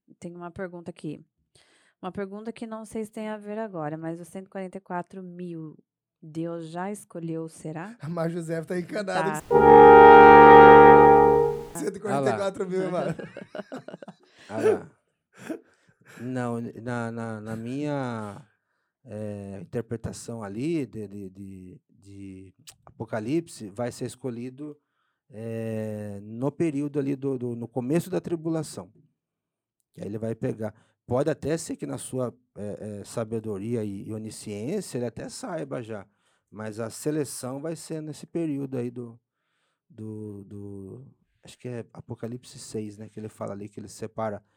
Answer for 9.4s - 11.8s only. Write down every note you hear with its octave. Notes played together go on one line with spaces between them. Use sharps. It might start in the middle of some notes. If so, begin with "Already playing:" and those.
D2 G4 G#4 A#4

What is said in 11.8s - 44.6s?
de 144 ah mil, mano. Ah lá. Não, na, na, na minha é, interpretação ali de, de, de, de, Apocalipse vai ser escolhido é, no período ali do, do, no começo da tribulação. Que aí ele vai pegar. Pode até ser que na sua é, sabedoria e, e onisciência ele até saiba já, mas a seleção vai ser nesse período aí do, do, do acho que é Apocalipse 6, né, que ele fala ali que ele separa